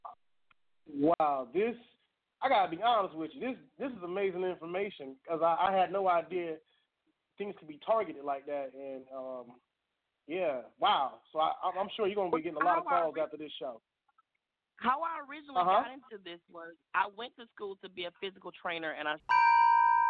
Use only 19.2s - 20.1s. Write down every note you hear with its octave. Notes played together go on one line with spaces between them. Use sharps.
A#5 B5 G6 D7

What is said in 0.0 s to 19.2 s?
Wow, this I gotta be honest with you. This this is amazing information because I, I had no idea things could be targeted like that. And um, yeah, wow. So I, I'm I'm sure you're gonna be getting a lot of calls after this show. How I originally Uh-huh. got into this was I went to school to be a physical trainer, and I